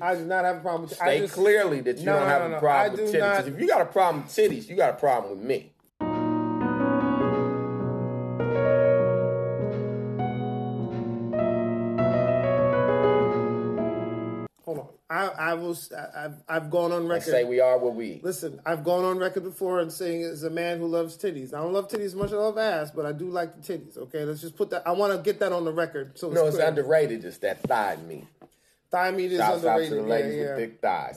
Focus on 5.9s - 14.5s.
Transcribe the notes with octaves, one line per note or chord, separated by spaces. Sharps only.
A#2 F#3 D#4
A#2 F#3 B3
C#4
C#4
B2 F#3 G#4
B2 F#3
B2 F#3 A#4
C#5
D#5
C#5
C#5
B2 F#3
B2 G#3
B2 G#3 F#5
A#2 F#3
D#5
A#2 F#3 E5
B2 F#3 E5
D#5
E5
C#5
B2 F#3 C#5
B4
G#4
G#4
A#2 F#3
A#2 F#3 E4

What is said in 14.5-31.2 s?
Hold on. I, I was, I, I've, I've gone on I record. say we are what we. Listen, I've gone on record before and saying as a man who loves titties. I don't love titties as much as I love ass, but I do like the titties. Okay, let's just put that. I want to get that on the record. So No, it's clear. underrated. Just that thigh meat. Thigh meat is Shouts out to the ladies yeah, with thick thighs.